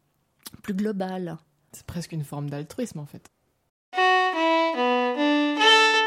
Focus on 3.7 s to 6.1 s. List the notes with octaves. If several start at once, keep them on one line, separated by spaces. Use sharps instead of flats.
F#4
E4
B3
D4
A4